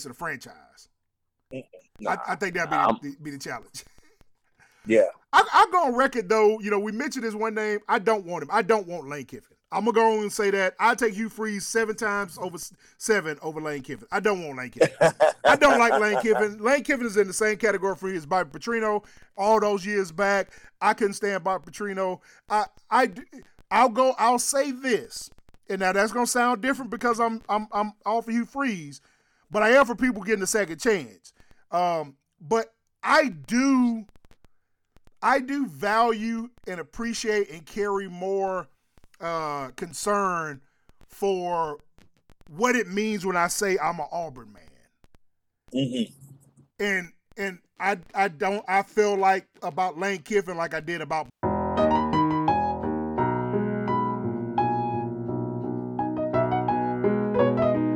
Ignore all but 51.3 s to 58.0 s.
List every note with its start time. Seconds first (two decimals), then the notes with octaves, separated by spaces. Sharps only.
51.43 E1
51.77 D#2 D#5
51.91 A#5
51.95 B5
52.13 D#3 B5
52.31 B5
52.48 E1 G#5
52.83 D#2
53.18 B1 A#5
53.53 G#3
53.88 B1 B5
54.24 A#2
54.58 B1 G#5
54.93 A#2
55.28 B1
55.64 B1
55.99 D#4 G#5
56.17 D#5
56.33 B1 E5
56.51 F#5
56.68 B2 G#5
57.04 G#3
57.34 B4
57.39 B2 C#5
57.57 E5
57.62 D#5
57.75 D#4